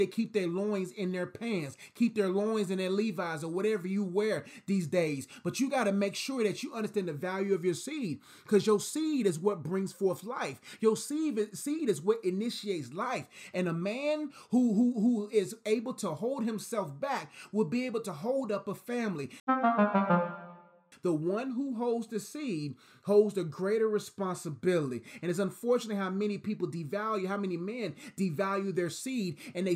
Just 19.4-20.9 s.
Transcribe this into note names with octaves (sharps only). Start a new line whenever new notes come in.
C4
A#3
G#3
G3
F3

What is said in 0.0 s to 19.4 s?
they keep their loins in their pants, keep their loins in their Levi's or whatever you wear these days. But you got to make sure that you understand the value of your seed because your seed is what brings forth life. Your seed, seed is what initiates life. And a man who, who, who is able to hold himself back will be able to hold up a family.